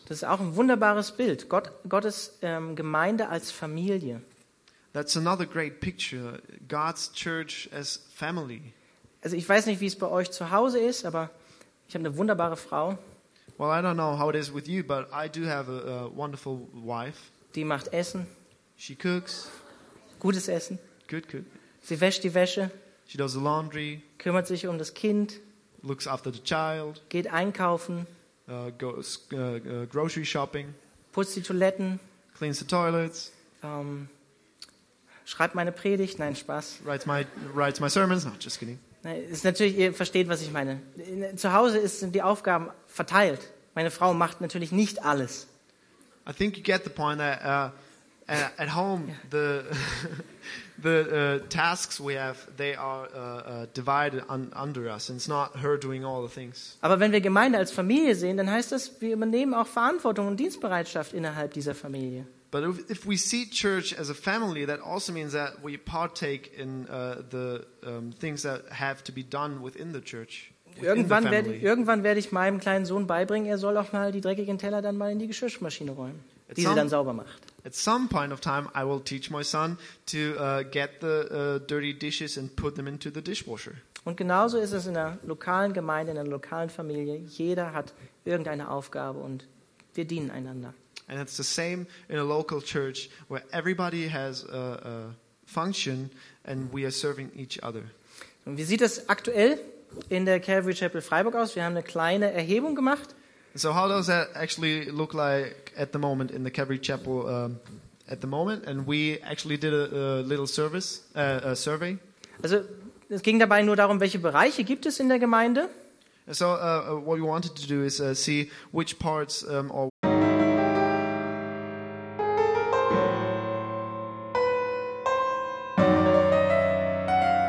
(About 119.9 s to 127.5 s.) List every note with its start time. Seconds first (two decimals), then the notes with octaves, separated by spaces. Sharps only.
120.03 G#2 D#3 F#3 D#4
120.21 E4
120.39 E4
120.58 G4
120.75 G4
122.19 G#4
122.37 A4
122.55 A#4
122.73 C5
122.90 A2 F#3
124.35 B4
125.06 C5
125.78 F#2 D#3 F#3 D5
125.96 D5
126.06 C#5
126.14 D5
126.32 D#5
126.50 E5
127.08 F#5
127.22 F5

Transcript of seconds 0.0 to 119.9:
Das ist auch ein wunderbares Bild. Gott, Gottes ähm, Gemeinde als Familie. That's another great picture. God's church as family. Also ich weiß nicht, wie es bei euch zu Hause ist, aber ich habe eine wunderbare Frau, Well, I don't know how it is with you, but I do have a, a wonderful wife. die macht Essen, She cooks, gutes Essen. Good cook. Sie wäscht die Wäsche, She does the laundry, kümmert sich um das Kind, looks after the child, geht einkaufen, uh, goes uh, uh, grocery shopping, putzt die Toiletten, cleans the toilets, ähm, schreibt meine Predigt. Nein, Spaß. writes my writes my sermons. No, just kidding. Nein, Ist natürlich, ihr versteht, was ich meine. In- Zu Hause ist, sind die Aufgaben verteilt. Meine Frau macht natürlich nicht alles. I think you get the point that uh, at, at home the the uh, tasks we have they are uh, uh, divided un, under us, and it's not her doing all the things. Aber wenn wir Gemeinde als Familie sehen, dann heißt das, wir übernehmen auch Verantwortung und Dienstbereitschaft innerhalb dieser Familie. But if, if we see church as a family, that also means that we partake in uh, the um, things that have to be done within the church. Irgendwann werde, irgendwann werde ich meinem kleinen Sohn beibringen, er soll auch mal die dreckigen Teller dann mal in die Geschirrmaschine räumen, die sie dann sauber macht. At some point of time, I will teach my son to uh, get the uh, dirty dishes and put them into the dishwasher. Und genauso ist es in einer lokalen Gemeinde, in einer lokalen Familie. Jeder hat irgendeine Aufgabe und wir dienen einander. And it's the same in a local church where everybody has a, a function and we are serving each other. Und wie sieht es aktuell in der Calvary Chapel Freiburg aus? Wir haben eine kleine Erhebung gemacht. So how does that actually look like at the moment in the Calvary Chapel um, at the moment? And we actually did a, a little service, uh, a survey. Also es ging dabei nur darum, welche Bereiche gibt es in der Gemeinde. So uh, uh, what we wanted to do is uh, see which parts um, or